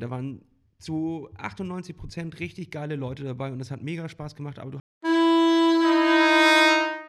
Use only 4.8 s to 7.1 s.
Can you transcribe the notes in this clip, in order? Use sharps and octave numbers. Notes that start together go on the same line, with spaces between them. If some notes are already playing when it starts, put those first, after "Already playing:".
E4
D#4